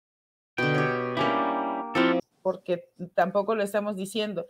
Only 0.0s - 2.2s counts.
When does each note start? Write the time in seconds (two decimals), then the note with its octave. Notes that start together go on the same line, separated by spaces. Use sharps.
0.58 B2 D3 G5
0.74 G4 C#5
1.17 G3 A#3 C#4 D4 E4 G4
1.95 F3 C4 E4 F4 G4 A4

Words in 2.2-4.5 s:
porque tampoco lo estamos diciendo.